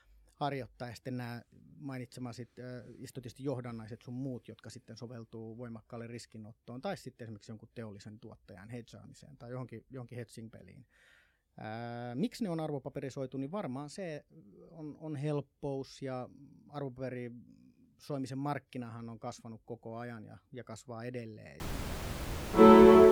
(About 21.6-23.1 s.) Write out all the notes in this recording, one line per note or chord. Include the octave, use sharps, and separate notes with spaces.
F#3 A3 E4 A4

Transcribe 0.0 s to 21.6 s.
harjoittaa. Ja sitten nämä mainitsemasit tietysti johdannaiset sun muut, jotka sitten soveltuu voimakkaalle riskinottoon tai sitten esimerkiksi jonkun teollisen tuottajan hedgeaamiseen tai johonkin, johonkin hedging-peliin. Miksi ne on arvopaperisoitu, niin varmaan se on, on helppous ja arvopaperisoimisen markkinahan on kasvanut koko ajan ja, ja kasvaa edelleen.